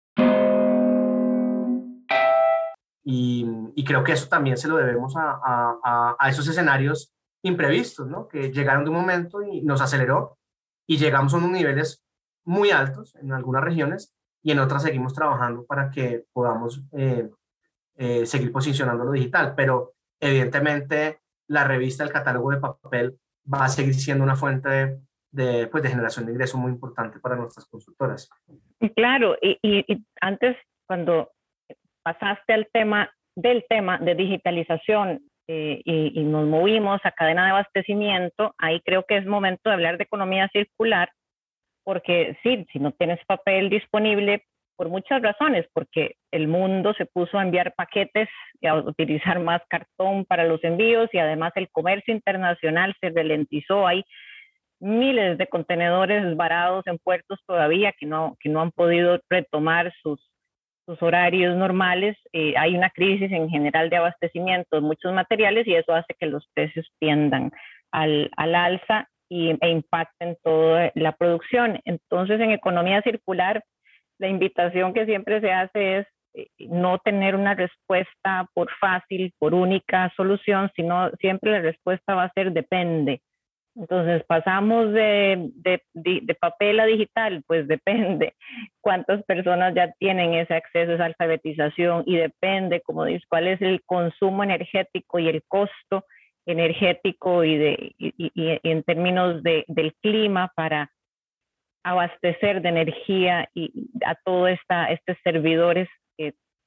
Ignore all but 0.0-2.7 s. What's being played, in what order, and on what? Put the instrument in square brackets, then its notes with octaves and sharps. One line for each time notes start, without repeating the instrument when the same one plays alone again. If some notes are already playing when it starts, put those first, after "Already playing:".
[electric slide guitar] G#3 B3 F#4 C5 D#5
E5 G5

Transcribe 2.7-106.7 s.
y, creo que eso también se lo debemos a, a, a, esos escenarios imprevistos, ¿no? que llegaron de un momento y nos aceleró y llegamos a unos niveles muy altos en algunas regiones y en otras seguimos trabajando para que podamos eh, eh, seguir posicionando lo digital. Pero evidentemente la revista, el catálogo de papel va a seguir siendo una fuente de, pues, de generación de ingresos muy importante para nuestras consultoras. Claro, y, y, antes cuando pasaste al tema del tema de digitalización eh, y, nos movimos a cadena de abastecimiento, ahí creo que es momento de hablar de economía circular, porque sí, si no tienes papel disponible, por muchas razones, porque el mundo se puso a enviar paquetes y a utilizar más cartón para los envíos y además el comercio internacional se ralentizó. Hay miles de contenedores varados en puertos todavía que no, que no han podido retomar sus, sus horarios normales. Eh, hay una crisis en general de abastecimiento de muchos materiales y eso hace que los precios tiendan al, al alza y, e impacten toda la producción. Entonces, en economía circular, la invitación que siempre se hace es eh, no tener una respuesta por fácil, por única solución, sino siempre la respuesta va a ser depende. Entonces, pasamos de, de, papel a digital, pues depende cuántas personas ya tienen ese acceso, esa alfabetización y depende, como dices, cuál es el consumo energético y el costo energético y, de, y, y en términos de, del clima para abastecer de energía y a todos estos servidores que